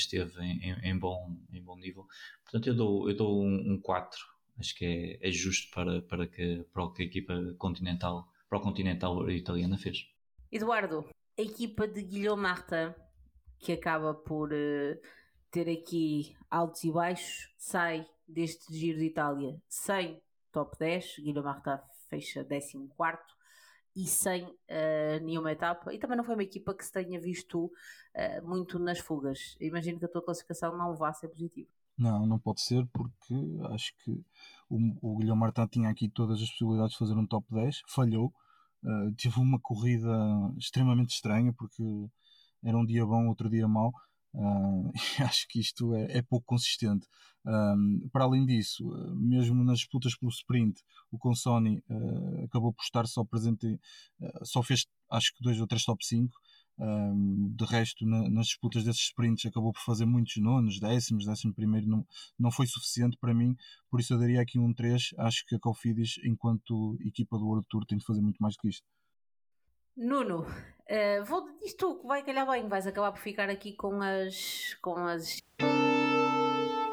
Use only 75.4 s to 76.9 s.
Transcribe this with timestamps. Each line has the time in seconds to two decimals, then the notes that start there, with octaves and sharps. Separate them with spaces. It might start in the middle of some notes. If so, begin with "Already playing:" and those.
75.60 C#3 C4 D4 A4 A#4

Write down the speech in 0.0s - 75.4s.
esteve em, em, em, bom, em bom nível. Portanto, eu dou, eu dou um, um 4 acho que é, é justo para, para, que, para o que a equipa continental, para o continental italiana fez. Eduardo, a equipa de Guilherme Martin, que acaba por uh, ter aqui altos e baixos, sai deste Giro de Itália sem top 10. Guilherme Martin fecha 14 e sem uh, nenhuma etapa. E também não foi uma equipa que se tenha visto uh, muito nas fugas. Imagino que a tua classificação não vá ser positiva. Não, não pode ser porque acho que o, o Guilherme Martin tinha aqui todas as possibilidades de fazer um top 10, falhou, uh, uma corrida extremamente estranha porque era um dia bom, outro dia mau. Uh, acho que isto é, é pouco consistente. Para além disso, mesmo nas disputas pelo sprint, o Consoni uh, acabou por estar só presente, só fez acho que dois ou três top 5 um, de resto, na, nas disputas desses sprints, acabou por fazer muitos nonos, décimos, décimo primeiro, não, não foi suficiente para mim, por isso eu daria aqui um 3. Acho que a Cofidis, enquanto equipa do World Tour, tem de fazer muito mais do que isto. Nuno, uh, vou isto vai calhar bem, vais acabar por ficar aqui com as, com as